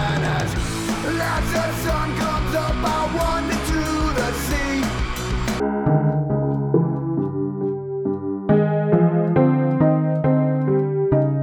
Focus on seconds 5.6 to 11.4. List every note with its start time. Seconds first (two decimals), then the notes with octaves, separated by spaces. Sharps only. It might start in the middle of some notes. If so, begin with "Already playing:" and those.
Already playing: C#2
5.86 D3 D#3
6.30 C#2 C#3
6.74 E3
7.17 G2
7.61 G3
8.05 G2
8.49 D#3 G#3
8.92 E3 F3
9.36 D3 C4
9.80 D#3 D#4
10.24 D3 C4
10.67 G3
11.12 C#3 D#4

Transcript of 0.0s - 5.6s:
And as, as the sun comes up I wander to the sea.